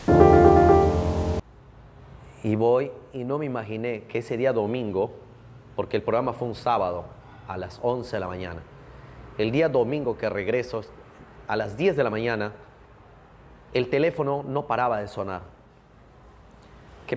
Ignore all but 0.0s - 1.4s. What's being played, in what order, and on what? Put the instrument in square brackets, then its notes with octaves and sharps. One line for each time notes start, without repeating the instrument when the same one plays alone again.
[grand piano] F1 D#2 D3 F3 F4
G4
F4
G4
F4
G4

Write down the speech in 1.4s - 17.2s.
Y voy y no me imaginé que ese día domingo, porque el programa fue un sábado a las 11 de la mañana, el día domingo que regreso a las 10 de la mañana, el teléfono no paraba de sonar. Que